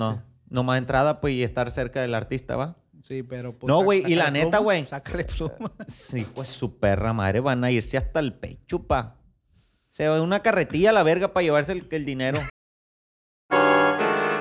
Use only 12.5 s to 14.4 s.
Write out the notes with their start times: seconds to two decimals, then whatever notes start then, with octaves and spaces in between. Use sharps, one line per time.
13.52 G2 D#3 F#4 C#5 F5 G#5
13.98 D#3 F3 G#3 A3 D4 F#4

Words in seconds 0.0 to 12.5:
no. Nomás entrada, pues, y estar cerca del artista, ¿va? Sí, pero. pues, No, güey, y la neta, güey. Sácale pluma. Sí, pues su perra madre, van a irse hasta el pecho, pa. Se va una carretilla a la verga para llevarse el, el dinero.